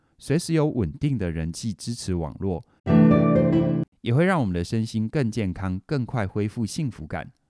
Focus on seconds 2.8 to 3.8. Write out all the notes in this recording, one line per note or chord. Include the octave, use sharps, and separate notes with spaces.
C3 E3 A3 D4 E5
D5
C5
E4